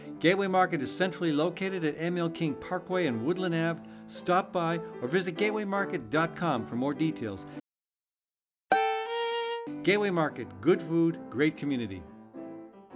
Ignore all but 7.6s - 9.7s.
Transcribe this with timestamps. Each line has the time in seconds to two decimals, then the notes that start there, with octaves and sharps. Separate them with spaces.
8.72 A4 G5
9.07 A#4